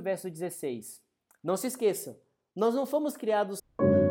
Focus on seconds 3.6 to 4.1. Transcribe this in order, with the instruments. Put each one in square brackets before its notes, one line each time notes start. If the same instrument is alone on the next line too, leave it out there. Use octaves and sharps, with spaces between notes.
[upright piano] G#1 F#2 D3 C#5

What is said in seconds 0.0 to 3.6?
o verso 16. Não se esqueça, nós não fomos criados